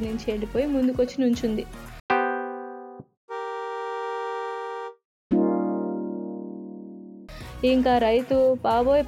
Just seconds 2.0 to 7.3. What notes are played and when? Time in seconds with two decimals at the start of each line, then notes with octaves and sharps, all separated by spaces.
2.10 B3 G4 C5
3.30 G4 A#4
5.31 G3 A#3 C#4 D#4 F4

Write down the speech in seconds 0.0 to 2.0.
నుంచి వెళ్ళిపోయి ముందుకొచ్చి నుంచుంది.